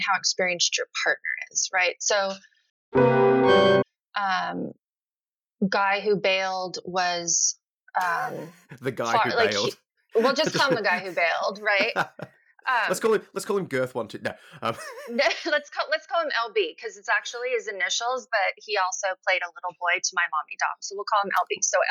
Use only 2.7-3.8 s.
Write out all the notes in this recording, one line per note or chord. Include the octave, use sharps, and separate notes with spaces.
C3 A#3 G4 B4
G#2 F#3 G3 C#6 G6